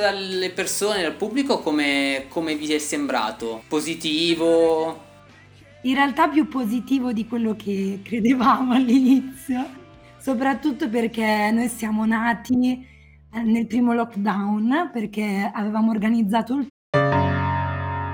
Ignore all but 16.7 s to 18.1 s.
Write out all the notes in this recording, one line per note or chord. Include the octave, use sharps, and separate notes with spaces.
C#3 D5
F#2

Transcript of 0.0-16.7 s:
dalle persone dal pubblico come, come vi è sembrato? Positivo in realtà più positivo di quello che credevamo all'inizio, soprattutto perché noi siamo nati eh, nel primo lockdown, perché avevamo organizzato il